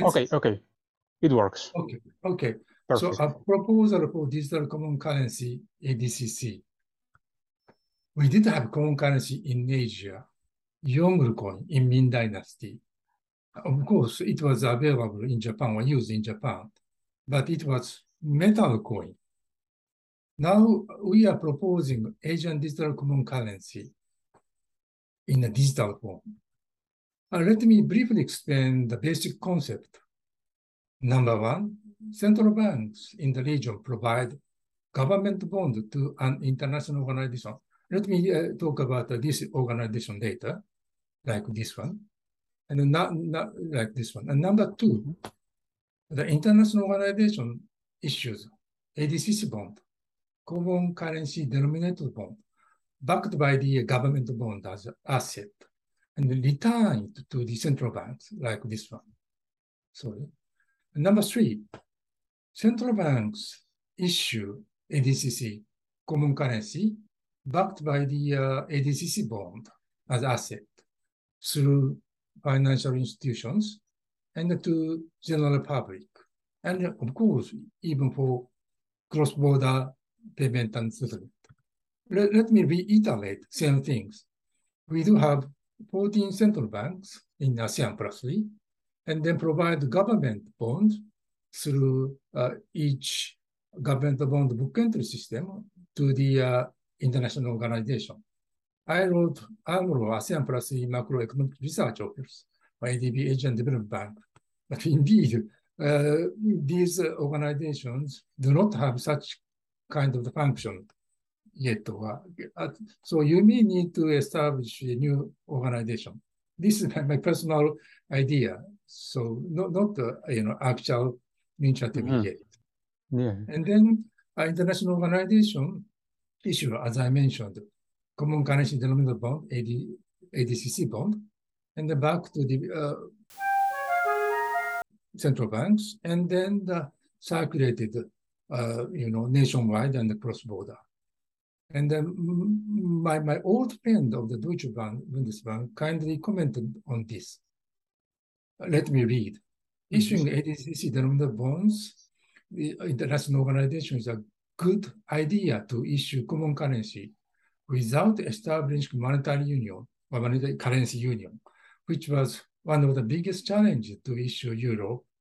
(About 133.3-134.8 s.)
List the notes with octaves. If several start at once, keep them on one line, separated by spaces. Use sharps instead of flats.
G5
C#5
F5
G#4
A#5
F5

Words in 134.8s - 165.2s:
central banks, and then the circulated, uh, you know, nationwide and cross border. And then my, my old friend of the Deutsche Bank, Bundesbank, kindly commented on this. Let me read. Mm-hmm. Issuing ADCC denominated bonds, the international organization is a good idea to issue common currency without establishing monetary union or monetary currency union, which was one of the biggest challenges to issue euro